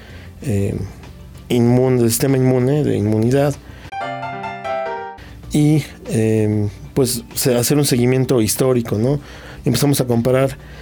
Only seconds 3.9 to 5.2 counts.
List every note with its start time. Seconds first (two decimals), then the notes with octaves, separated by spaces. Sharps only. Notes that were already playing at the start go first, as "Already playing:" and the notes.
3.92 G5
4.01 C3 D5 F5
4.22 F5 A5
4.33 G3
4.43 F5 A5
4.64 G3 E5 G5
4.86 G4 A#4
4.97 A#4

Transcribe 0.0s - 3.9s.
eh, inmune, sistema inmune, de inmunidad,